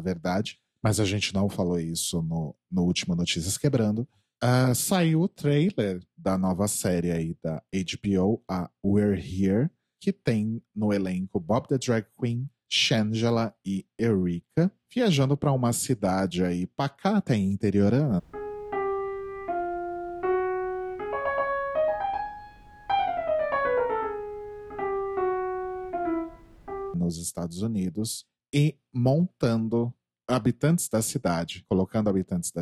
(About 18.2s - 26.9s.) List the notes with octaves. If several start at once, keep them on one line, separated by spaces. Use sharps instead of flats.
G#4
G4
F4
F#4
G#4
C#5
C#5
C#5
D#5
G#5
G5
G#5
G5
F#5
F5
E5
D#5
D5
C#5
B4
A#4
A4
G#4
G#4
G4
F#4
F4
E4
G4